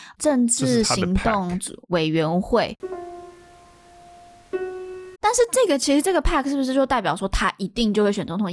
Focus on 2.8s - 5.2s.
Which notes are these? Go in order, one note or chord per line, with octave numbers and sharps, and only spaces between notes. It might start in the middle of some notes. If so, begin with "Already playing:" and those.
F#4
F4
F#4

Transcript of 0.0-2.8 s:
政治行动委员会。